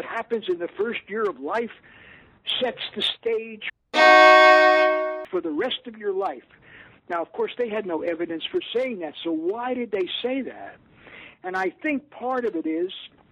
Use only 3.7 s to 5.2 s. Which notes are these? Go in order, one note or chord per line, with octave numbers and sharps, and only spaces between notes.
D#4 F#4